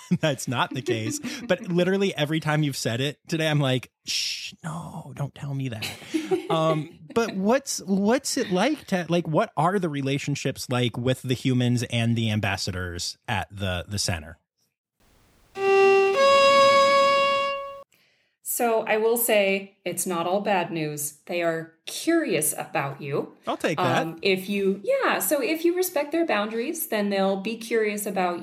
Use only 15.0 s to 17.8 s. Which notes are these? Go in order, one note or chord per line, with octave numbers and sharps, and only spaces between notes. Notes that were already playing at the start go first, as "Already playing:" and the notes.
G4
C#5